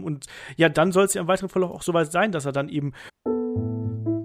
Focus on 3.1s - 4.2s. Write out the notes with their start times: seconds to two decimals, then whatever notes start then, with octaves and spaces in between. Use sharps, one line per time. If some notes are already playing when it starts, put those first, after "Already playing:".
3.25 B3 A4
3.56 A2
3.85 A2
4.06 E4